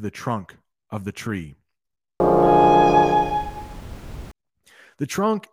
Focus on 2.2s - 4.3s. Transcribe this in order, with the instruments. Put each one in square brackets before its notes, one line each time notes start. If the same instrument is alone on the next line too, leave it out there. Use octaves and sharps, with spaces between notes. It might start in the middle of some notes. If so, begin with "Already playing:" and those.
Already playing: [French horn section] F#2 D3 F3 G#3
[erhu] G#5